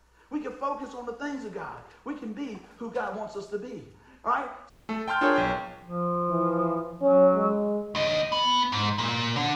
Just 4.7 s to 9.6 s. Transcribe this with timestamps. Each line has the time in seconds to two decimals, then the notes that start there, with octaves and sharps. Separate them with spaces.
4.89 A3 A4
5.08 G5 A5 C6 F6 G6
5.21 D4 F4 G#4 A#4 C#5
5.35 B1 G5
5.83 F3
6.30 E3
7.01 F#3 C#4
7.34 G#3
7.95 D#2 D#5
8.32 B3
8.72 G#2
8.98 A#2
9.36 D3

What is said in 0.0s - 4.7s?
We can focus on the things of God. We can be who God wants us to be. All right?